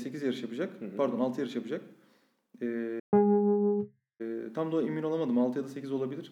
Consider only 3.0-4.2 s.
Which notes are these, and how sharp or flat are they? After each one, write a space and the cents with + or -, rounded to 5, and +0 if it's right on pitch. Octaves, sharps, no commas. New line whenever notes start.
G#3 -25 G#4 -20